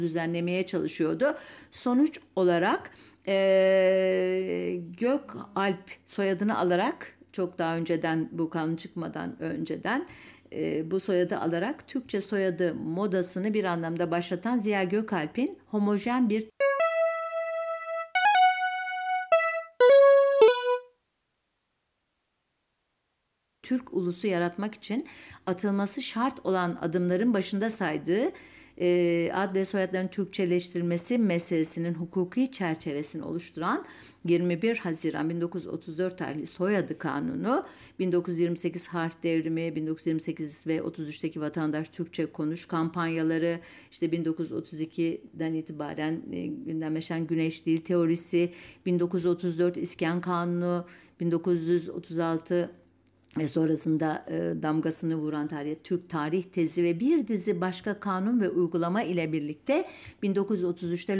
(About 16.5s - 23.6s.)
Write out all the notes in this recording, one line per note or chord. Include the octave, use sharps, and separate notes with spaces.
C#5
E5
F#5
G#5
F#5
E5
B4
C#5
A4
B4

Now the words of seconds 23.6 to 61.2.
Türk ulusu yaratmak için atılması şart olan adımların başında saydığı e, ad ve soyadların Türkçeleştirilmesi meselesinin hukuki çerçevesini oluşturan 21 Haziran 1934 tarihli soyadı kanunu, 1928 harf devrimi, 1928 ve 33'teki vatandaş Türkçe konuş kampanyaları, işte 1932'den itibaren e, gündemleşen güneş dil teorisi, 1934 İskan Kanunu, 1936 ve sonrasında e, damgasını vuran tarih, Türk tarih tezi ve bir dizi başka kanun ve uygulama ile birlikte 1933'te